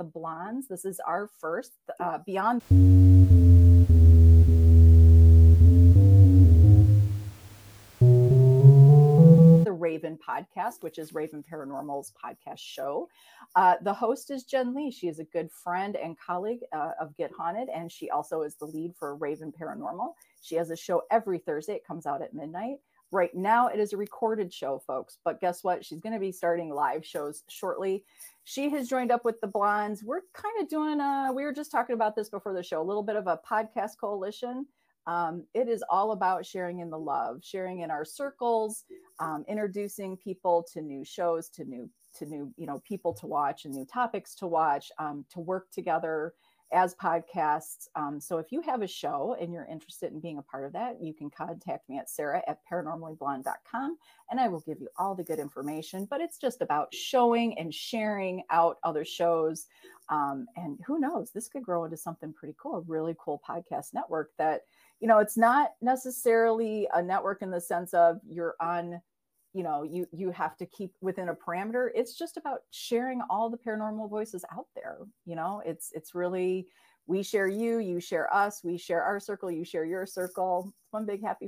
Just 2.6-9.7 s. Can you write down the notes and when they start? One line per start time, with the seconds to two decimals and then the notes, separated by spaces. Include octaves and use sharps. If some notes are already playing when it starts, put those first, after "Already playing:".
2.71 F#2
3.30 F2
3.89 E2
4.48 E2
5.60 E2
5.65 F2
5.95 G2
6.24 F#2
6.44 E2
6.64 G#2
8.01 B2
8.31 C3
8.60 C#3
8.89 D3
9.18 E3
9.38 E3